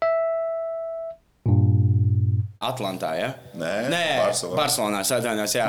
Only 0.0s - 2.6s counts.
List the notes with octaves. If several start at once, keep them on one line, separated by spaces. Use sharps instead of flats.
E5
G2 A#2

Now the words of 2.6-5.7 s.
Atlantā, ja? Nē, Nē Barcelonā. Barcelonā, atvainojos, jā.